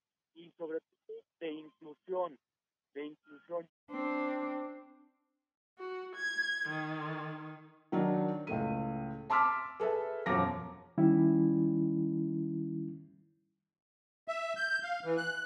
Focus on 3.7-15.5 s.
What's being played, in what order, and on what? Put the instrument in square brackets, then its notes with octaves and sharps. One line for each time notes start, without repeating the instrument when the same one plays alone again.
[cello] C4 D4
[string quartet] F#4
G#6
D#3
[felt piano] D#3 F#3 D4 D#4
C#2 A2 A3 D#7
A5 C6 D6 E6 F6 B6
G#4 A4 B4 E5
E1 F#2 F3 D6 A#6
[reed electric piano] D#3 G3 C#4 E4
[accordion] E5
G6
F5
E3
F#6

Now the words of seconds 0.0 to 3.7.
y sobre todo de inclusión, de inclusión.